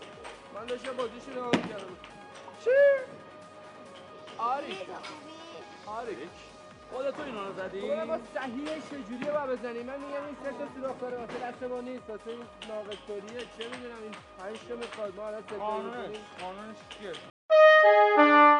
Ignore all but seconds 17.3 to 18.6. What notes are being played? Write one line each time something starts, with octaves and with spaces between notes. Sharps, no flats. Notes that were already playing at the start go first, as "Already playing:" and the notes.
D#5
G#4
D4